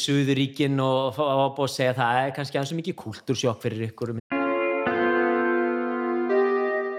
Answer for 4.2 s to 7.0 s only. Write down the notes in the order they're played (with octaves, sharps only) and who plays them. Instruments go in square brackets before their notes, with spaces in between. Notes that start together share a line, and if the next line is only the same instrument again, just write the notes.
[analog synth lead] C#4 [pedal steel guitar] F4 [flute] A4
[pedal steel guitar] B3 C5 [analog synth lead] F4
[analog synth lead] G4 [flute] D#5